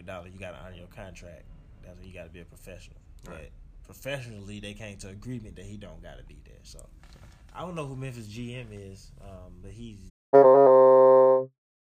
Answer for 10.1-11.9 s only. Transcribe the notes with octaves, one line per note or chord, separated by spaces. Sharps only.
C#3
C3
C#3
C3